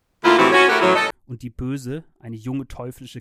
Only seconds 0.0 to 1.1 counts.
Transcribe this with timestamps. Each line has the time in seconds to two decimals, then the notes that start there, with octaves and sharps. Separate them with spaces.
0.24 D2 A#3 E4 F4
0.37 F2 A2 E3 C4 F#4 G4
0.52 C#4 F#4
0.69 A3 E4 F#4 G4 A#4
0.81 F#2 A2 E3 F#3
0.94 A4 D#5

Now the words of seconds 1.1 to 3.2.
und die Böse, eine junge teuflische